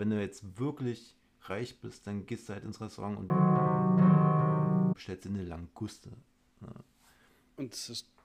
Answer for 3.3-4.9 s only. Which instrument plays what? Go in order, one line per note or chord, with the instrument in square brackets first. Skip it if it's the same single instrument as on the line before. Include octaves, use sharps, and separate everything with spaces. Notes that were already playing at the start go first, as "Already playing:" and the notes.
Already playing: [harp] D#3 F#3 C4
C3
D#3 F#3 C4
C3